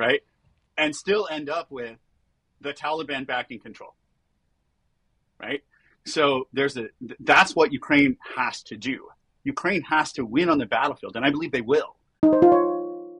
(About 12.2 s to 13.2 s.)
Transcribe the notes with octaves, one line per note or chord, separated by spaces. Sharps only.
D#4
C5
F4
C#5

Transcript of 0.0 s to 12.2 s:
right? And still end up with the Taliban back in control, right? So there's a that's what Ukraine has to do. Ukraine has to win on the battlefield, and I believe they will.